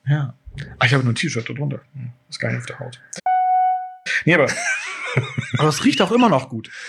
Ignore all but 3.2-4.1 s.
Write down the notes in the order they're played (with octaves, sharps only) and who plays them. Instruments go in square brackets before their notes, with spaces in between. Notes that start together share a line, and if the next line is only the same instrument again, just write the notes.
[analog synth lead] F#5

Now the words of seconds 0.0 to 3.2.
Ja. Ah, ich habe nur ein T-Shirt darunter. Hm, Ist gar nicht auf der Haut.